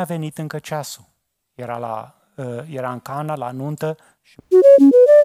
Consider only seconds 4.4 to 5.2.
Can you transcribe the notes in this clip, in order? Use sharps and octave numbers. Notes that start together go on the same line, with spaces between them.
F#4
C#5
C#4
B4
D5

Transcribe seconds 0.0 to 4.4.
venit încă ceasul. Era, la, uh, era în Cana, la nuntă și